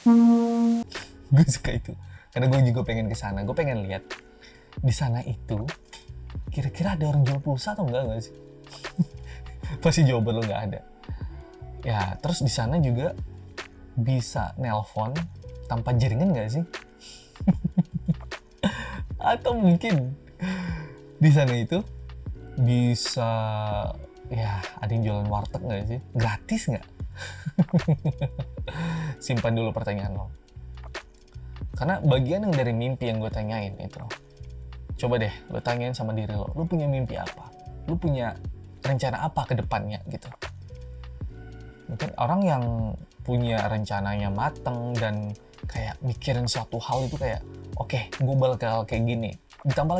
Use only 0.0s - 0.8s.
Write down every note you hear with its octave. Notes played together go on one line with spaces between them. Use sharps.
A#3